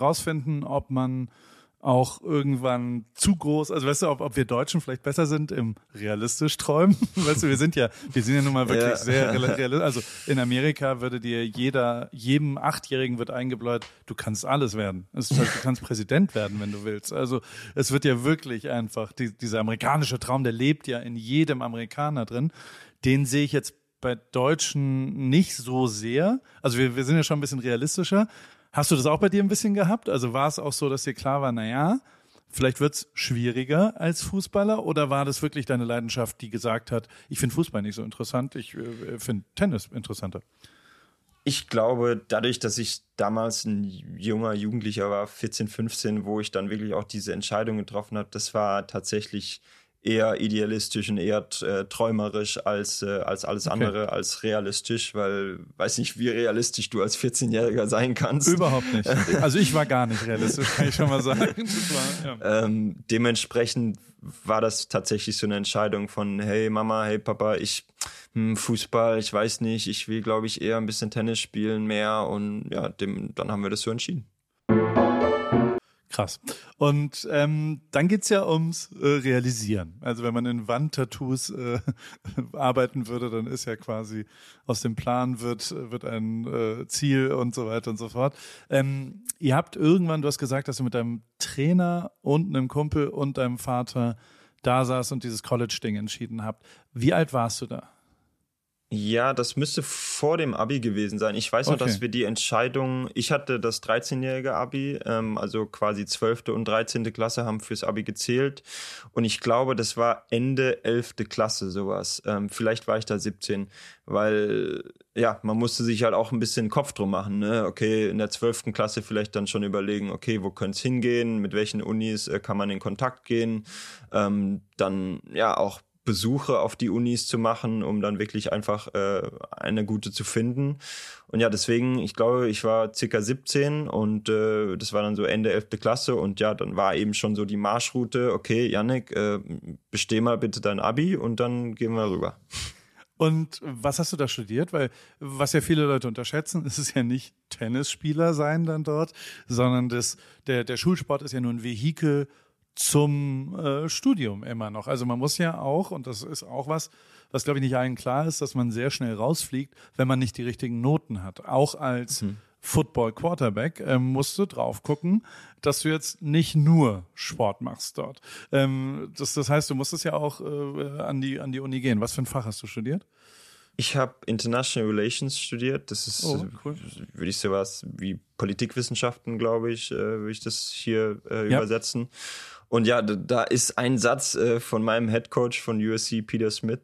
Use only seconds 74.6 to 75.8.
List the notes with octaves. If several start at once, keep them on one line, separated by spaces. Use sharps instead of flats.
A2 F3 A4
B3 E4 F4 C#5 G#5
A4 D5
C3 A#3 F4 F#4